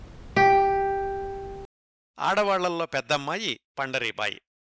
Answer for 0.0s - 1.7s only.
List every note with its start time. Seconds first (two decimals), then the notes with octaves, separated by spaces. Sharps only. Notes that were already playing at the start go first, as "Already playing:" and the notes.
0.36 G4